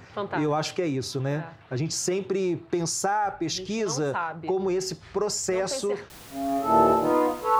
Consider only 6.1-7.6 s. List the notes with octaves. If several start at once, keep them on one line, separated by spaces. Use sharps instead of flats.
C#3
D#2 A#2 E3 A4
B3 D#4 F4
A4 B4 C#5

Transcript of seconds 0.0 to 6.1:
Fantástico. Eu acho que é isso, né? É. A gente sempre pensar a pesquisa a como esse processo